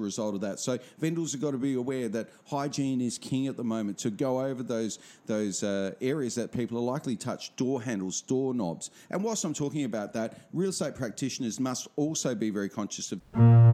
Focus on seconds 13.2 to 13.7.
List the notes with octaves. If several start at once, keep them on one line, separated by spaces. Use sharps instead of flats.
A#2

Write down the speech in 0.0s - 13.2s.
a result of that. So vendors have got to be aware that hygiene is king at the moment. To go over those those uh, areas that people are likely to touch, door handles, door knobs. And whilst I'm talking about that, real estate practitioners must also be very conscious of